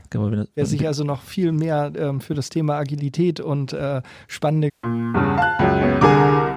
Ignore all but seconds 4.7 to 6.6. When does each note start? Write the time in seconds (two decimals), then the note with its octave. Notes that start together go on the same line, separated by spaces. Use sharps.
4.83 A#2
5.14 E2 G2 C#3
5.38 F5 A5 F#6
5.59 C#2 F#2
5.81 B3 C#4
6.01 C2 D3 G#4 A#4 D6